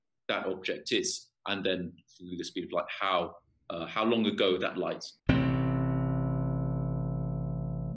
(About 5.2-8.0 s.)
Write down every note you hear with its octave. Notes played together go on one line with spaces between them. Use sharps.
A1 C3 C4